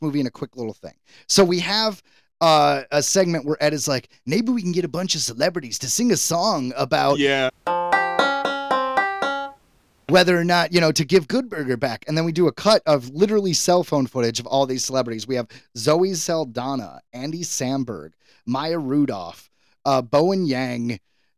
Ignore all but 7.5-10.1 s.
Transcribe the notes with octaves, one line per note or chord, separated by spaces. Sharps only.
F3
G4
C#4
C#4
C4
G4
C#4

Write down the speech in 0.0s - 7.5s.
movie in a quick little thing?" So we have uh, a segment where Ed is like, "Maybe we can get a bunch of celebrities to sing a song about Yeah.